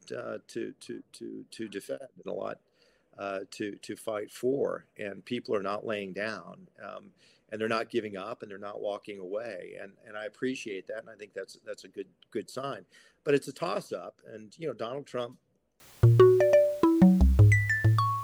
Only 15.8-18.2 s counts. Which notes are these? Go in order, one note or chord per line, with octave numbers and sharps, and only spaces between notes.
A#2
F#4
D5
D5
E4
F#3
C2
G#2
B6
A6
A2
C#6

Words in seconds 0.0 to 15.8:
uh, to to to to defend and a lot uh, to to fight for, and people are not laying down, um, and they're not giving up, and they're not walking away, and and I appreciate that, and I think that's that's a good good sign. But it's a toss up, and you know Donald Trump